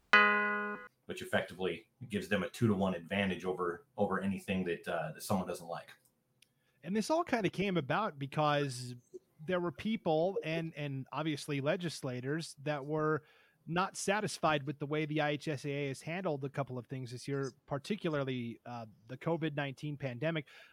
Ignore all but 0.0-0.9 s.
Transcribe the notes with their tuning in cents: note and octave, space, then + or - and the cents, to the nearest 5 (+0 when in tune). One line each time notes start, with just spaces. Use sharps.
G#3 -5 B4 +10